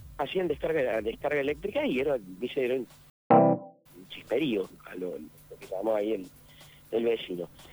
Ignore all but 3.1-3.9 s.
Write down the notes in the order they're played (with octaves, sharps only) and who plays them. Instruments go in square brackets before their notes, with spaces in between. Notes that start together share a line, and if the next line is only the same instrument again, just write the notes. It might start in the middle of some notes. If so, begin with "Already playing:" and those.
[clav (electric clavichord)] C3 E3 G3 A#3 C4